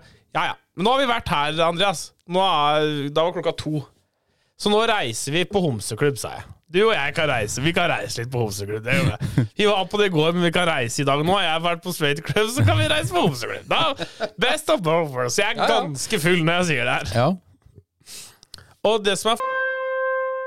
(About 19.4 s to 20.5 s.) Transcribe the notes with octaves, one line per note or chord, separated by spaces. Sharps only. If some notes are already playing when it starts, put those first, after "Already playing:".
Already playing: C5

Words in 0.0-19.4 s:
jeg ja ja, men nå har vi vært her, Andreas. Er, da var klokka to. Så nå reiser vi på homseklubb, sa jeg. Du og jeg kan reise. Vi kan reise litt på homseklubb. Det gjør vi. Vi var på det i går, men vi kan reise i dag. Nå har jeg vært på straight club, så kan vi reise på homseklubb. Da, best of both worlds. Jeg er Ja, ja. ganske full når jeg sier det her. Ja. Og det som er